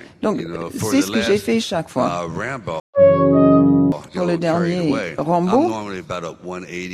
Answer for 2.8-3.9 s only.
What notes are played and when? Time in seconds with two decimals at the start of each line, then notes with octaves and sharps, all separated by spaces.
2.97 F#2 C#3 E3 C#5
3.33 D#5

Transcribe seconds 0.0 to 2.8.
Donc c'est ce que j'ai fait chaque fois. Uh,